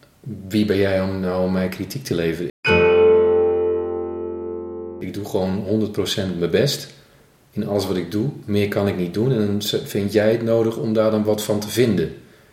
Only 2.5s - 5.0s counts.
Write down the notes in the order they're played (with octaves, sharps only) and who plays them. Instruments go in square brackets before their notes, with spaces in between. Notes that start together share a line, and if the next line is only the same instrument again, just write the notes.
[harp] F2 G3 A3 F#6 C#7 D#7